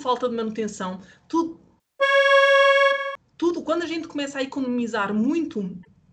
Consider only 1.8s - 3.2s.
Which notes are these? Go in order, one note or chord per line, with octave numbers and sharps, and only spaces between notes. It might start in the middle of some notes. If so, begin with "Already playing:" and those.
C#5 C#6